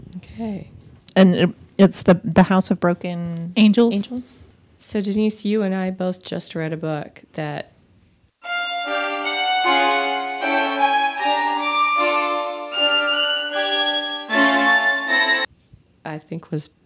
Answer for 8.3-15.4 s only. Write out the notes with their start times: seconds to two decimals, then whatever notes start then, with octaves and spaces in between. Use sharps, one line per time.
8.46 F5
8.85 D4 G4
9.24 F#5
9.63 C#4 F4 G#4
10.40 C#4 E4 A4 G5
10.80 G#5
11.18 D4 G4 A#5
11.58 D6
11.97 D4 F4 A4
12.74 D4 G4 F6
13.13 F#6
13.52 D4 G4 G#6
14.30 A3 C#4 F4 A6
15.08 C4 E4 A4 A#6